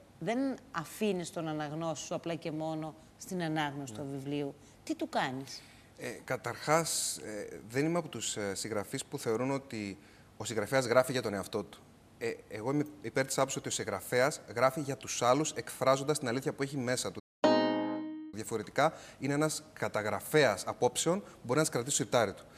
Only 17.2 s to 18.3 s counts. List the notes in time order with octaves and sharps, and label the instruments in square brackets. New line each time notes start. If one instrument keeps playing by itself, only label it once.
[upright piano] B2 G#3 C4 [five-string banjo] D#4